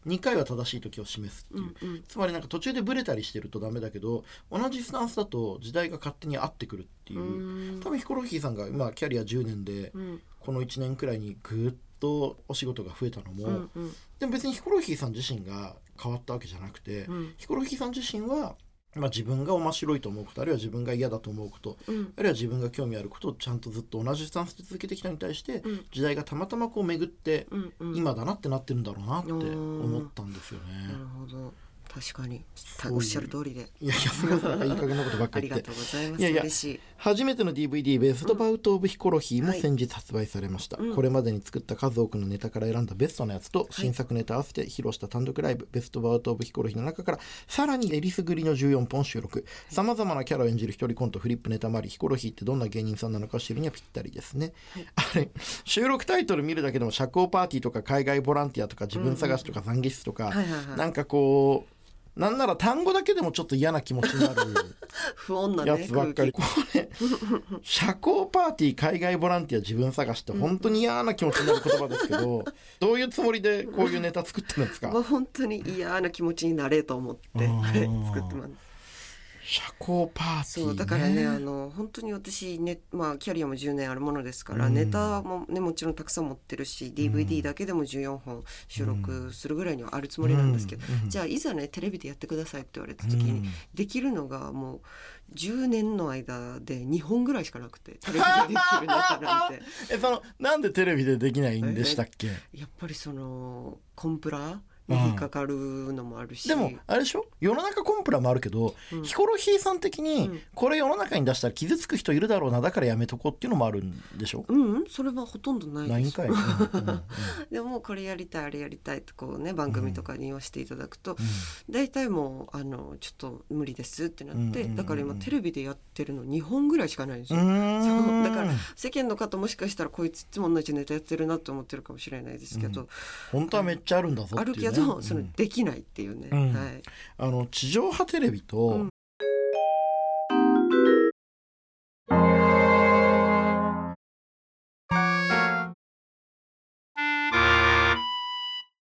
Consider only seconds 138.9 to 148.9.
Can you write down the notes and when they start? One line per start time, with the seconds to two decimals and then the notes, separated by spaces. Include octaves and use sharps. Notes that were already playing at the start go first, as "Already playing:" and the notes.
139.20 G#4 C#5
139.53 D#5 G5
140.30 A#3 C4 D#4 G4 F#5
140.55 F4
140.71 C4 E4 F#4 G4 B4
140.85 E4 G#4 A#4
142.11 F2 G#3 A#4 C5 C#5
144.91 F3 C#5 F#5 A#5 D6
145.30 A3 A#3 F#4 F5
146.97 D4
147.32 D#2 A2 F4 A#4 D6
147.95 B5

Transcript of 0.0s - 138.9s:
2回は正しい時を示すっていう、うんうん。つまりなんか途中でブレたりしてるとダメだけど同じスタンスだと時代が勝手に合ってくるっていう。うん。多分ヒコロヒーさんが今キャリア10年で、うん。この1年くらいにぐっとお仕事が増えたのも、うんうん。でも別にヒコロヒーさん自身が変わったわけじゃなくて、うん。ヒコロヒーさん自身は、まあ、自分が面白いと思うことあるいは自分が嫌だと思うこと、うん。あるいは自分が興味あることをちゃんとずっと同じスタンスで続けてきたに対して、うん。時代がたまたまこう巡って、うんうん。今だなってなってるんだろうなってうん思ったんですよなるね。ほど確かに。おっしゃる通りで。いやいやすみませんいい加減なことばっかありがり言って。とうございます。いやいや嬉しい。初めての DVD「ベストバウト・オブ・ヒコロヒー」もはい先日発売されました、うん。これまでに作った数多くのネタから選んだベストなやつと新作ネタ合わせて披露した単独ライブ「ベストバウト・オブ・ヒコロヒー」の中からさらにえりすぐりの14本収録。さまざまなキャラを演じる一人コントフリップネタもありヒコロヒーってどんな芸人さんなのかを知るにはぴったりですね、あれ収録タイトル見るだけでも社交パーティーとか海外ボランティアとか自分探しとか懺悔室とか、はいはいはい。なんかこうなんなら単語だけでもちょっと嫌な気持ちになる不穏なやねつばっかり。こ空れ、社交パーティー、海外ボランティア、自分探しって本当に嫌な気持ちになる言葉ですけど、どういうつもりでこういうネタ作ってるんですか？気まあ本当に嫌な気持ちになれと思って作ってます 社交パーティー、ね、そうだからねあの本当に私ねまあキャリアも10年あるものですから、うん。ネタもねもちろんたくさん持ってるし DVD だけでも14本収録するぐらいにはあるつもりなんですけど、うん。うん。じゃあいざねテレビでやってくださいって言われた時に、うん。できるのがも う10年の間で2本ぐらいしかなくて テレビでできるネタなんて。え、その、なんでテレビでできないんでしたっけ？やっぱりそのコンプラに引っかかるのもあるし、でも、あれでしょ？世の中コンプラもあるけど、うん。ヒコロヒーさん的にうん、これ世の中に出したら傷つく人いるだろうな、だからやめとこうっていうのもあるんでしょ？うん。うんそれはほとんどないですでもこれやりたいあれやりたいってこうね番組とかに言わせていただくと、大体もうあのちょっと無理ですってなって、うんうんうん。うんだから今テレビでやってるの2本ぐらいしかないんですよ。だから世間の方もしかしたらこいついつも同じネタやってるなって思ってるかもしれないですけど、本当はめっちゃあるんだぞあっていう、ね。るけど、うん。そのできないっていうね、うん。はい。あの、地上波テレビと、うん。